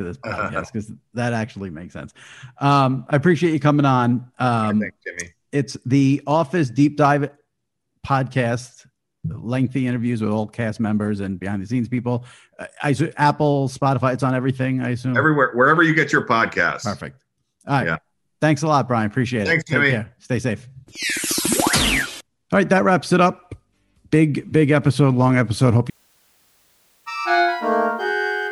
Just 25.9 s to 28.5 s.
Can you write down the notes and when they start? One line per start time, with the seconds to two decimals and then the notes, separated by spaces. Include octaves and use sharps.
27.07 A#5 D6 E6
27.26 F4 F#5 G#5
27.48 B5
27.61 A3 A#3 D#4 A#4
27.99 F#4 G#4 G6